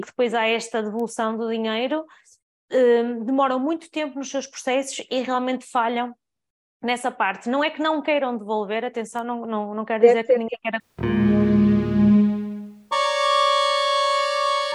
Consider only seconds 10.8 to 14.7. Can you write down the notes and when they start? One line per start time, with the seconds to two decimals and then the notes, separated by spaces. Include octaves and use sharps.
10.99 D1 A#2 G#3
12.92 C#5 D5 A#5 C#6 D6